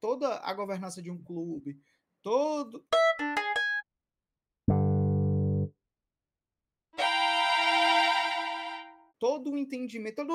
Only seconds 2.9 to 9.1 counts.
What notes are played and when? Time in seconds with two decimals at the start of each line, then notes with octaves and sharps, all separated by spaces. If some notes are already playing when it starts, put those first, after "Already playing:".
2.93 E5
3.19 D4
3.37 G#4
3.56 G#5
4.68 G2 D3
6.98 E4 F5 G5 A#5 B5